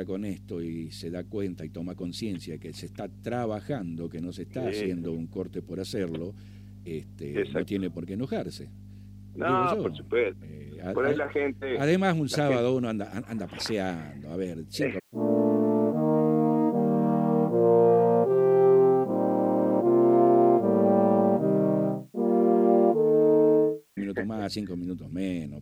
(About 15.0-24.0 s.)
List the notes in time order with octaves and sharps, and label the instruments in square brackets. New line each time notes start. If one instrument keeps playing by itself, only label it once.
[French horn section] A#2 A3 D4
D#3 A#3 D#4
D#3 G3 A#3
A#2 F3 A#3
C3 F3 C4 G4
A#2 G3 C4 D#4
C3 G3 A#3 F4
A2 G3 A#3
C3 D#3 G3
G3 A#3 F4
D#3 A#3 D#4 A4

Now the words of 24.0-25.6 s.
minutos más, cinco minutos menos,